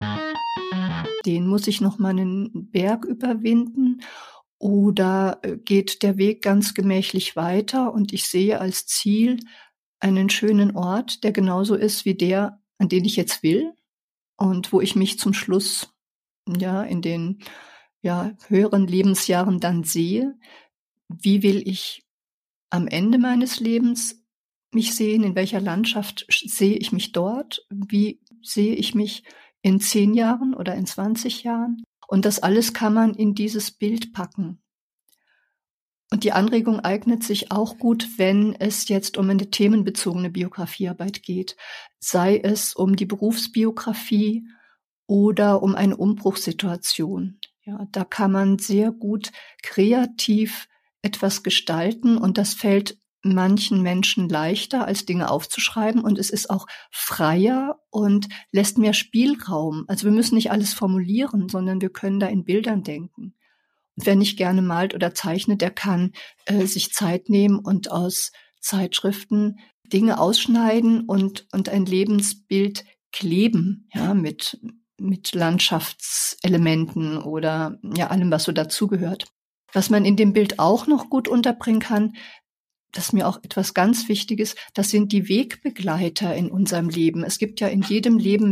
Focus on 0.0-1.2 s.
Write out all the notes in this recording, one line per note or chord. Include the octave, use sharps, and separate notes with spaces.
G#2
D#4
A#5
F#4
F#3
E2
A4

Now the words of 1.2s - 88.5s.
den? Muss ich noch mal einen Berg überwinden? Oder äh, geht der Weg ganz gemächlich weiter und ich sehe als Ziel einen schönen Ort, der genauso ist wie der, an den ich jetzt will und wo ich mich zum Schluss, ja, in den, ja, höheren Lebensjahren dann sehe? Wie will ich am Ende meines Lebens mich sehen? In welcher Landschaft sehe ich mich dort? Wie sehe ich mich in zehn Jahren oder in 20 Jahren. Und das alles kann man in dieses Bild packen. Und die Anregung eignet sich auch gut, wenn es jetzt um eine themenbezogene Biografiearbeit geht, sei es um die Berufsbiografie oder um eine Umbruchssituation. Ja, da kann man sehr gut kreativ etwas gestalten und das fällt manchen Menschen leichter, als Dinge aufzuschreiben und es ist auch freier und lässt mehr Spielraum. Also wir müssen nicht alles formulieren, sondern wir können da in Bildern denken. Und wer nicht gerne malt oder zeichnet, der kann äh, sich Zeit nehmen und aus Zeitschriften Dinge ausschneiden und, und ein Lebensbild kleben, ja, mit, mit Landschaftselementen oder ja, allem, was so dazugehört. Was man in dem Bild auch noch gut unterbringen kann, das ist mir auch etwas ganz Wichtiges, das sind die Wegbegleiter in unserem Leben. Es gibt ja in jedem Leben